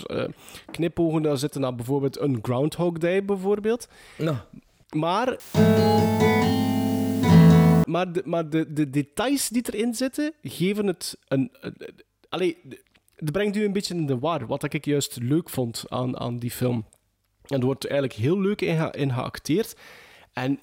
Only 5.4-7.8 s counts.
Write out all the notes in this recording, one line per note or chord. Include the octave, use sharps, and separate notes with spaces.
G#2 F3 A3
G#4
A4
B3
C4
B3
F2 E3 A3 C4
B3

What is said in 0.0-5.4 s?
eh, knipogen zitten naar bijvoorbeeld een Groundhog Day, bijvoorbeeld. Maar,